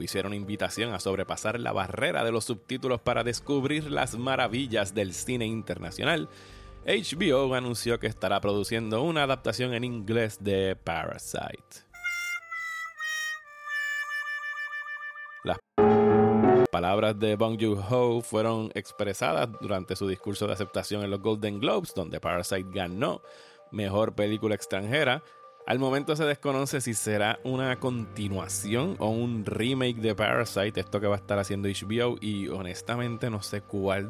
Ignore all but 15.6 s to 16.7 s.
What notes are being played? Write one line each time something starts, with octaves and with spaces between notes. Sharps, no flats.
A2 G#4
A2
C3 F#4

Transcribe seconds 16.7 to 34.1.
palabras de Bong Joon-ho fueron expresadas durante su discurso de aceptación en los Golden Globes, donde Parasite ganó Mejor Película Extranjera, al momento se desconoce si será una continuación o un remake de Parasite, esto que va a estar haciendo HBO, y honestamente no sé cuál